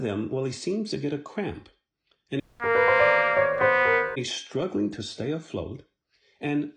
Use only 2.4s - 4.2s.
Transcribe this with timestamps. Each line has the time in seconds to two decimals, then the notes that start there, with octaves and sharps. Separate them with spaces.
2.63 A#3 A#4
2.75 B4
2.88 C5
2.99 D5
3.37 C#5
3.60 B3 C5
3.85 A#4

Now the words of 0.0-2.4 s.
them, well, he seems to get a cramp, and